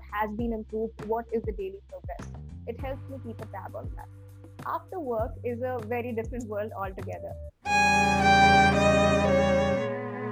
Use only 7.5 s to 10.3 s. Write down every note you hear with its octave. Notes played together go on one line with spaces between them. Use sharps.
E2 C#3 G3 G#5
G5
D#5
C#5
A#2 G#3 B3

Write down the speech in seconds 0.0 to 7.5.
has been improved, what is the daily progress. It helps me keep a tab on that after work is a very different world altogether.